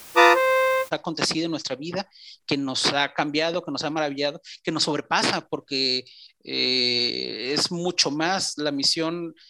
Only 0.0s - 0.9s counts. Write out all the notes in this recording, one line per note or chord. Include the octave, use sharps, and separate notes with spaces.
F4 B4 A5 A#5 D6 D#6
C5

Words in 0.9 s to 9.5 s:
ha acontecido en nuestra vida, que nos ha cambiado, que nos ha maravillado, que nos sobrepasa, porque eh, es mucho más la misión